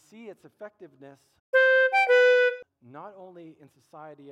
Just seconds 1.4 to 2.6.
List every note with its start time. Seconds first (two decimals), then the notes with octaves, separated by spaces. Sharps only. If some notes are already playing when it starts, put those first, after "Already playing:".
1.53 C5
1.92 G5
2.08 B4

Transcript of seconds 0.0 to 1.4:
see its effectiveness